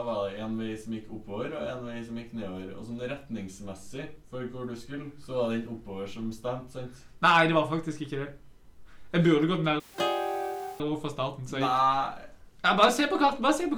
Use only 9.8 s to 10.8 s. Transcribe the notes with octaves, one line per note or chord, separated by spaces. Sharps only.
F4 G4 G#4 C5 D5 D#5 F#5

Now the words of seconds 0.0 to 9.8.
var det en vei som gikk oppover, og en vei som gikk nedover. Og sånn retningsmessig for hvor du skulle, så var det den oppover som stemte, sant? Nei, det var faktisk ikke det. Jeg burde gått mer